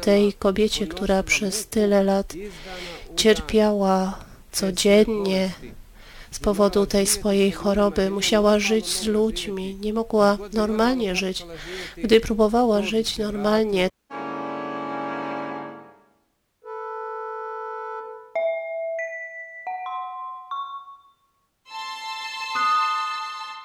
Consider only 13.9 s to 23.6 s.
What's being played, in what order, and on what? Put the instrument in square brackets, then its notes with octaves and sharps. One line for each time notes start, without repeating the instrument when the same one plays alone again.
[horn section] G#2 D3 G3 A#3 C#4 E4
[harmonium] A4 B4
[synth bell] E5
B6
F#5
C6
C#6
[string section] A5 C6 E6
[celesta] D#6 F#6 C7